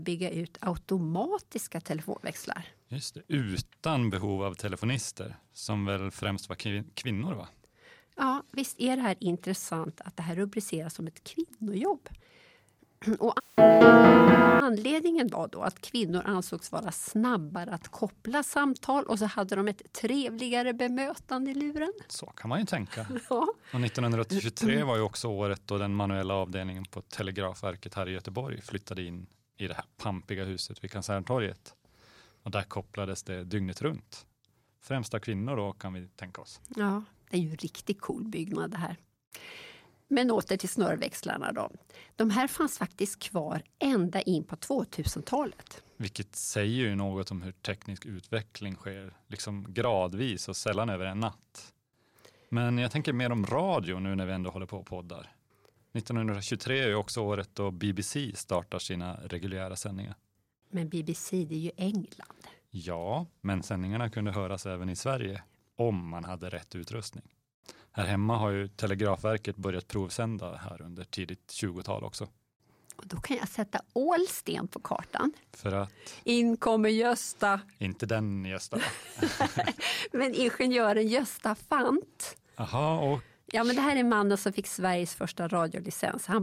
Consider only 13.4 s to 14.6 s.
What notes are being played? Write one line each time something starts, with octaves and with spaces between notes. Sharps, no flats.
E3 A3
E3 A#3
F2 B3
F2 B3